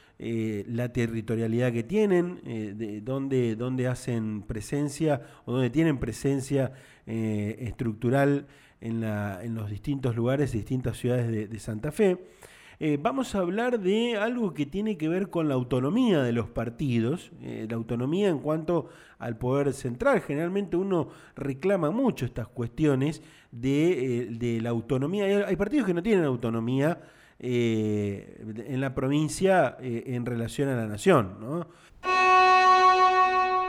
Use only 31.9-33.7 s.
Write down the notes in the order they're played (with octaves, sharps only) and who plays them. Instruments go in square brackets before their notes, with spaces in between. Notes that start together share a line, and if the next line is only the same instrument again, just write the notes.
[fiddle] F#4